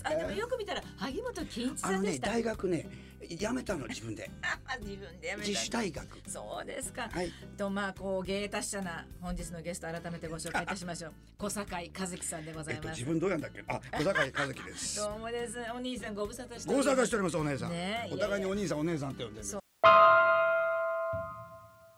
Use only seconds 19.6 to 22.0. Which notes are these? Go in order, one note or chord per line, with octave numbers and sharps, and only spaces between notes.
E5 C6 D#6 F6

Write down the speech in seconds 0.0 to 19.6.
あでもよく見たら萩本欽一さんでした、大学ね辞めたの自分で。あ 自分でやめた自主大学。そうですか、はい。とまあこう芸達者な本日のゲスト改めてご紹介いたしましょう。小堺和樹さんでござえっといます、自分どうやんだっけ？あ小坂井和樹です。どうもです。お兄さんご無沙汰してご無沙汰しておるりますお姉さん、ねえお互いにお兄さんお姉さんって呼んでるんですよ。